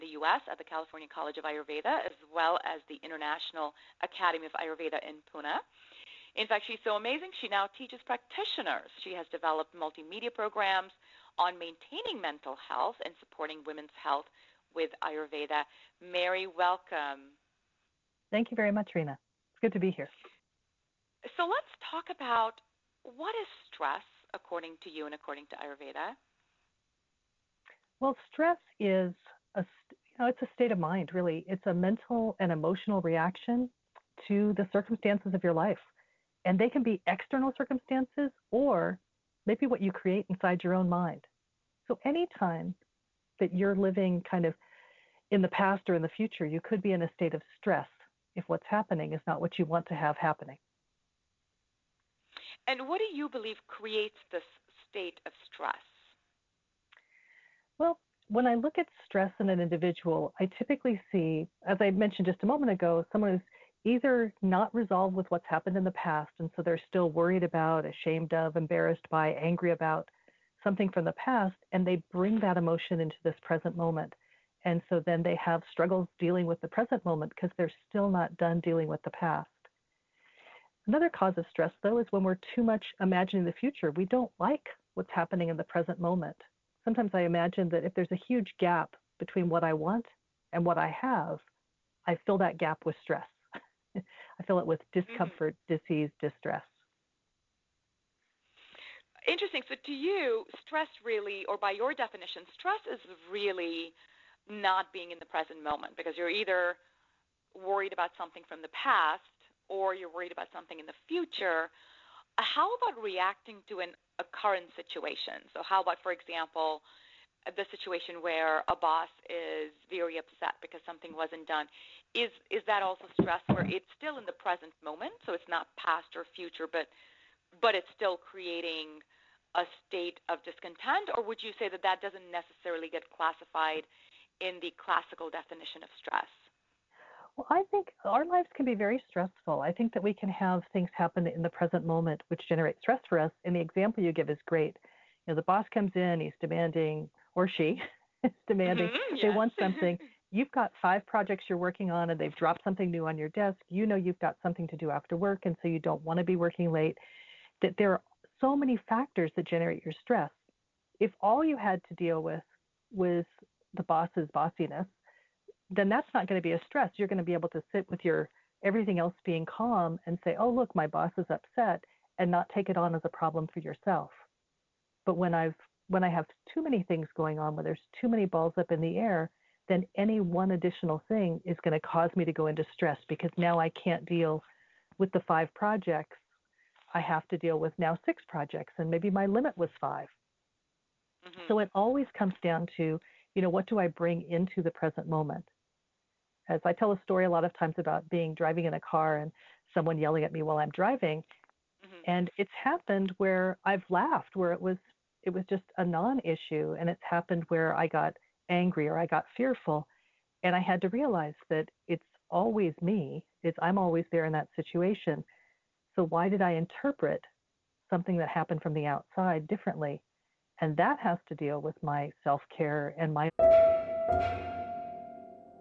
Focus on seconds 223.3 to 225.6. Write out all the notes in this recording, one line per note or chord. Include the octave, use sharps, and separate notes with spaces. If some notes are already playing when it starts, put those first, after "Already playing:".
E5
F5